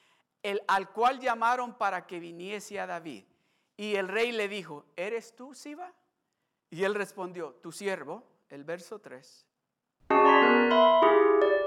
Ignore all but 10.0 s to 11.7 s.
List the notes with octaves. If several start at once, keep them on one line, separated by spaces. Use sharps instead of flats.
C#4 F#4 G#4 D#5 A5
D5 A#5 C6 G#6 B6
B3 A#4 F#6
E5 B5 C6
E4 F4 G4 G#4
D5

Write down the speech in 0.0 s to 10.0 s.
el, al cual llamaron para que viniese a David. Y el rey le dijo, ¿eres tú, Siba? Y él respondió, tu siervo, el verso 3.